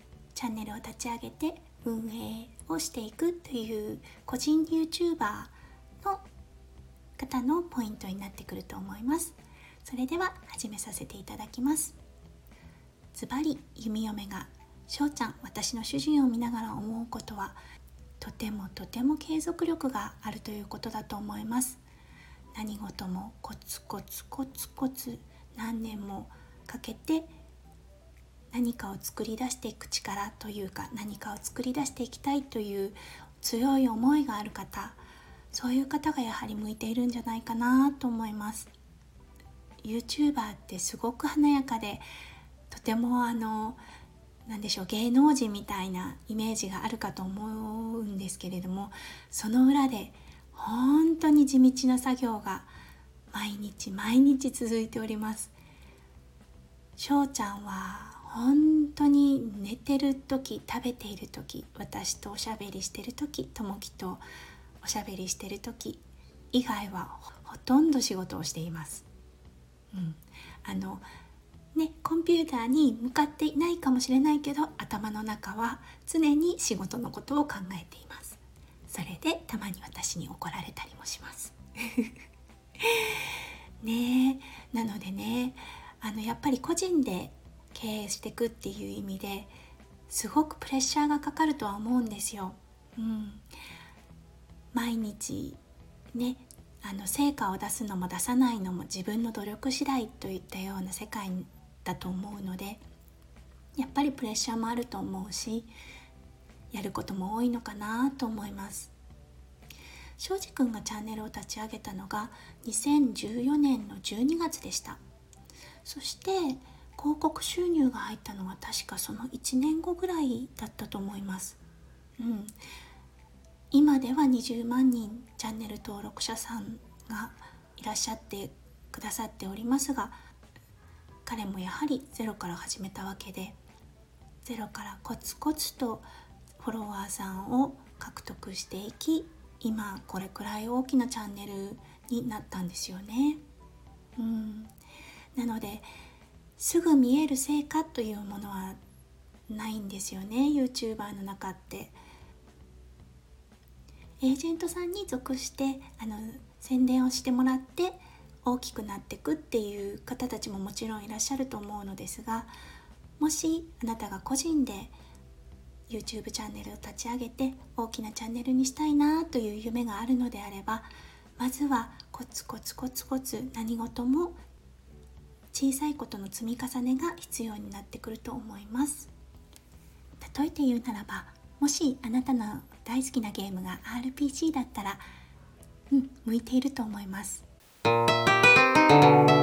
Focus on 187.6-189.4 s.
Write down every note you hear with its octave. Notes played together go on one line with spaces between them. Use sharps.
A#2
E5
G4
B4
C4
D#4
D3
B2
E5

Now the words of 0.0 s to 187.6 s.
チャンネルを立ち上げて運営をしていくという個人 YouTuber の方のポイントになってくると思います。それでは始めさせていただきます。ズバリ弓嫁が翔ちゃん私の主人を見ながら思うことはとてもとても継続力があるということだと思います。何事もコツコツコツコツ何年もかけて何かを作り出していく力というか何かを作り出していきたいという強い思いがある方そういう方がやはり向いているんじゃないかなと思います。YouTuber ってすごく華やかで とてもあの何でしょう芸能人みたいなイメージがあるかと思うんですけれどもその裏で本当に地道な作業が毎日毎日続いております。翔ちゃんは本当に寝てる時食べている時私とおしゃべりしてる時ともきとおしゃべりしてる時以外はほとんど仕事をしています、うん、あの、コンピューターに向かっていないかもしれないけど頭の中は常に仕事のことを考えています。それでたまに私に怒られたりもします。ねなのでねあのやっぱり個人で経営していくっていう意味ですごくプレッシャーがかかるとは思うんですよ。うん、毎日ねあの成果を出すのも出さないのも自分の努力次第といったような世界だと思うのでやっぱりプレッシャーもあると思うしやることも多いのかなと思います。庄司くんがチャンネルを立ち上げたのが 2014年の12月でした。そして 広告収入が入ったのは確かその1年後ぐらいだったと思います。うん。今では20万人チャンネル登録者さんが いらっしゃってくださっておりますが彼もやはりゼロから始めたわけでゼロからコツコツとフォロワーさんを獲得していき今これくらい大きなチャンネルになったんですよね。うんなのですぐ見える成果というものは ないんですよね YouTuber の中って。エージェントさんに属してあの宣伝をしてもらって大きくなっていくっていう方たちももちろんいらっしゃると思うのですがもしあなたが個人で YouTube チャンネルを立ち上げて大きなチャンネルにしたいなという夢があるのであれば まずはコツコツコツコツ何事も小さいことの積み重ねが必要になってくると思います。例えて言うならば もしあなたの大好きなゲームが RPG だったら うん向いていると思います。